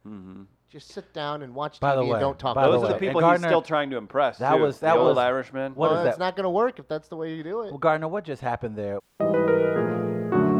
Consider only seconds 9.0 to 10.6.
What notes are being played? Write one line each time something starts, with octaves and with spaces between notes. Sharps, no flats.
G#2 E3 G3 D#5
B4
A#4
A#2 F3 A3 G#4
F#2 D3 F#3 A3 F#4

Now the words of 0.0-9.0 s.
Mm-hmm. Just sit down and watch By TV the and don't talk. by Those the are the way, each other. people and he's still trying to impress. that too. was- that the old was- Irishman. what well, is it's not going to work if that's the way you do it. Well, Gardner, what just happened there?